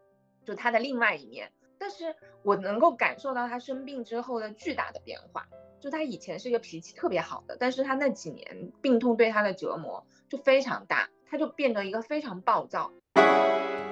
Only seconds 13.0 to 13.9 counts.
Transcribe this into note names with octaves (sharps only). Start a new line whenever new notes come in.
G3 C#4 E4 G#4 E5 F#5